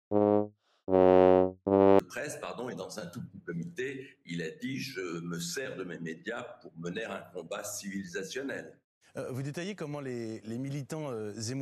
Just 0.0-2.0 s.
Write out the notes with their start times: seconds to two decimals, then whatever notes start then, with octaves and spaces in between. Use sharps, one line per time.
0.12 G#2
0.89 F#2
1.67 G2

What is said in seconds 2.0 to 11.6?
presse, pardon, et dans un tout petit comité, il a dit, je me sers de mes médias pour mener un combat civilisationnel. Euh, Vous détaillez comment les, militants euh,